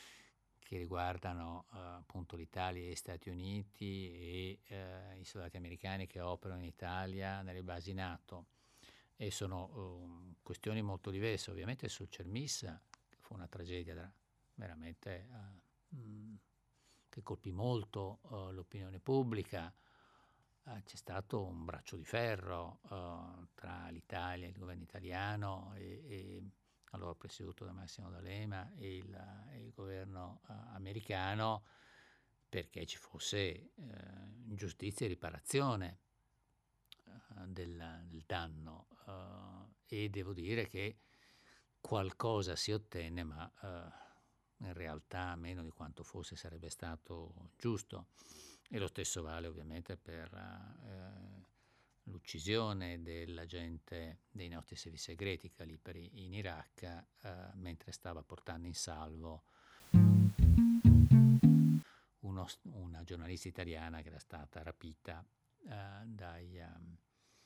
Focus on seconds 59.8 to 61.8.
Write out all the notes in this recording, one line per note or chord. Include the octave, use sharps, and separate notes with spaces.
G#2 F3
A#1 E2
A#3
D#2 G#2 C#3 A#3
C3 A3
D#3 A#3 C#4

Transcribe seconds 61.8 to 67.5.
uno, una giornalista italiana che era stata rapita eh, dai, um,